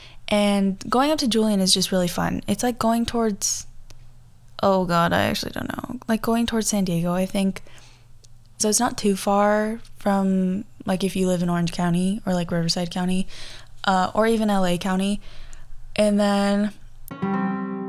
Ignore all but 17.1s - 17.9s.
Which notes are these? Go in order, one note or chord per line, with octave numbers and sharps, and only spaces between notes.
C#4
G3
C4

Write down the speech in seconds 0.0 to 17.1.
And going up to Julian is just really fun. It's like going towards oh god, I actually don't know. Like going towards San Diego, I think. So it's not too far from like if you live in Orange County or like Riverside County, uh, or even LA County. And then